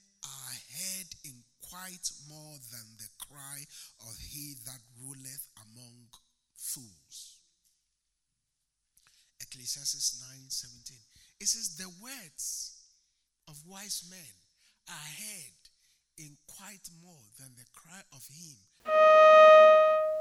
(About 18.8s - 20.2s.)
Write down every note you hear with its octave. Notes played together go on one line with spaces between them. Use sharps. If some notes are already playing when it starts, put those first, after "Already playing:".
D#5